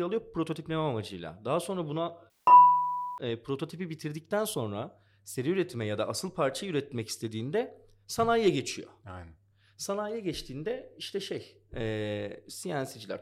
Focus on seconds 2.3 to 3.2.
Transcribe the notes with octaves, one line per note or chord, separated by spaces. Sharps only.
B5